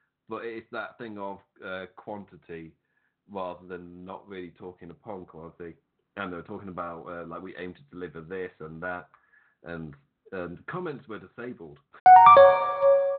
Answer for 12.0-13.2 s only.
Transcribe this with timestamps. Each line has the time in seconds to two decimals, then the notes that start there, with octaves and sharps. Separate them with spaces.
12.06 F#5
12.16 A#5
12.26 D6
12.37 C#5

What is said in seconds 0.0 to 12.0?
but it's that thing of uh, quantity rather than not really talking upon quality and they were talking about uh, like we aim to deliver this and that, and and comments were disabled.